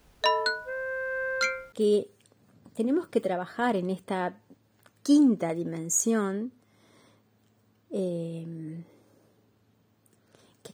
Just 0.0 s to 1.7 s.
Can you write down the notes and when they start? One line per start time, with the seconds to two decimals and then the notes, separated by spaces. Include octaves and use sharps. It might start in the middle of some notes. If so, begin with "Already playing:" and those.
0.24 A4 D#5 B5
0.46 F#6
0.67 C5
1.41 F6 C7 D7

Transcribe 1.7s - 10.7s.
que tenemos que trabajar en esta quinta dimensión, eh, que